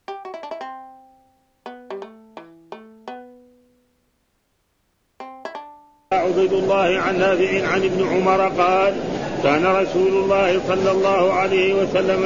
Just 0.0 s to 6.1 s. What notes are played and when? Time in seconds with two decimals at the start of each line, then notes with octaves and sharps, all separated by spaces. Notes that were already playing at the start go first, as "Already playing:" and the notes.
0.08 G4
0.25 F#4
0.34 E4
0.43 D4
0.51 E4
0.61 C4
1.66 B3
1.90 G3
2.02 A3
2.37 E3
2.72 A3
3.08 B3
5.20 C4
5.45 E4
5.55 D4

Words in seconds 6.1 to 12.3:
عبيد الله عن نافع عن ابن عمر قال كان رسول الله صلى الله عليه وسلم